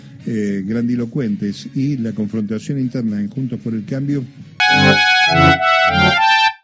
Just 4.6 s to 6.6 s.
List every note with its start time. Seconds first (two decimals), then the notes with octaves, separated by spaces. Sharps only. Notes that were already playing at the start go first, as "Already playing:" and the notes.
Already playing: F#5 G#5
4.70 G2 D3 G3 C4
5.28 F2 C#3 E3 E5 F#5
5.57 E5 F#5
5.86 F2 D3 F#3 A3 F5 G5
6.16 G5 A5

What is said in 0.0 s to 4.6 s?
eh, grandilocuentes y la confrontación interna en Juntos por el Cambio